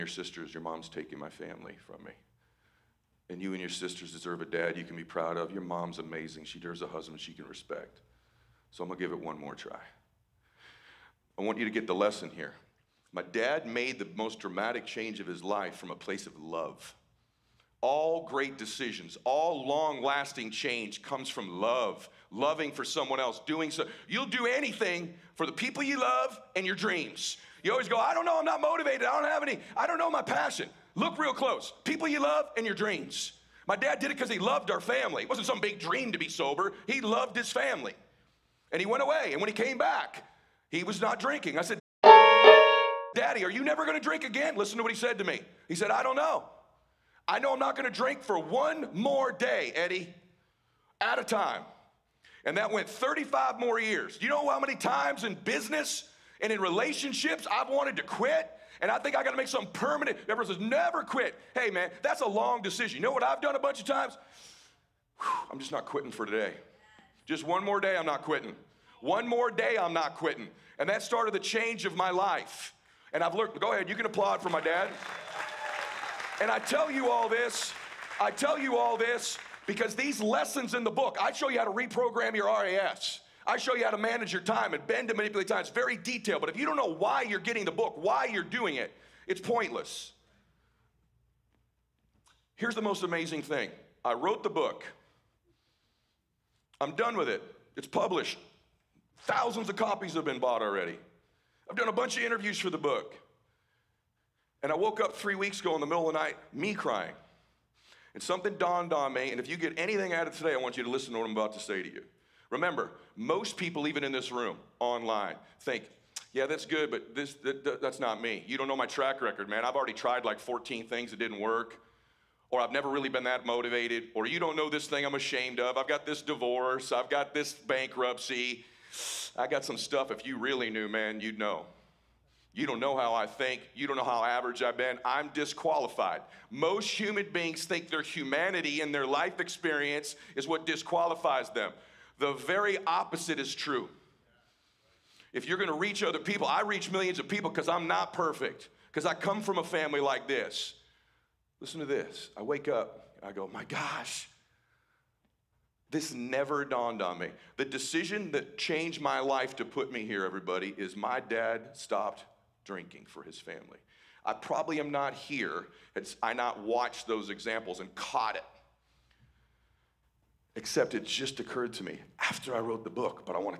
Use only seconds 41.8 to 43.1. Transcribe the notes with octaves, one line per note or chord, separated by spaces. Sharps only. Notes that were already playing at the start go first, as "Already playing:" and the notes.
G#3 A4 A#4 C#5
A4 D5 D#5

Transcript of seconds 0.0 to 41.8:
your sisters. Your mom's taking my family from me. And you and your sisters deserve a dad you can be proud of. Your mom's amazing. She deserves a husband she can respect. So I'm going to give it one more try. I want you to get the lesson here. My dad made the most dramatic change of his life from a place of love. All great decisions, all long lasting change comes from love, loving for someone else, doing so. You'll do anything for the people you love and your dreams. You always go, I don't know, I'm not motivated, I don't have any, I don't know my passion. Look real close. People you love and your dreams. My dad did it because he loved our family. It wasn't some big dream to be sober, he loved his family. And he went away, and when he came back, He was not drinking. I said,